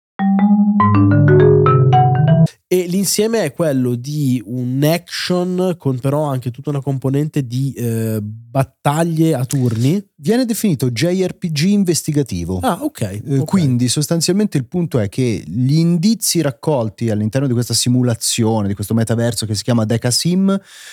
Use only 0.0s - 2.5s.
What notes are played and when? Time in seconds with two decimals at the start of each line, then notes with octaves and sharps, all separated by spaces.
0.19 G3
0.39 G#3
0.80 G#2
0.95 D4
1.11 D3
1.28 F#4
1.40 G#4
1.66 C3
1.93 F#5
2.15 D#3
2.28 E3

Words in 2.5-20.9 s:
E l'insieme è quello di un action con però anche tutta una componente di eh, battaglie a turni. Viene definito JRPG investigativo. Ah, ok. Eh, okay. Quindi sostanzialmente il punto è che gli indizi raccolti all'interno di questa simulazione, di questo metaverso che si chiama Deca Sim,